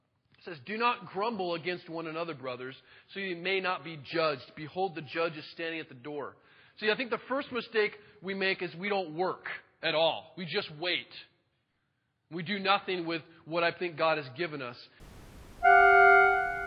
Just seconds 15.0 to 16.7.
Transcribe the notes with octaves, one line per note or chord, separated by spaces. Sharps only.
G4 F5 F#5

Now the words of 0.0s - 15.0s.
It says, Do not grumble against one another, brothers, so you may not be judged. Behold, the judge is standing at the door. See, I think the first mistake we make is we don't work at all. We just wait. We do nothing with what I think God has given us.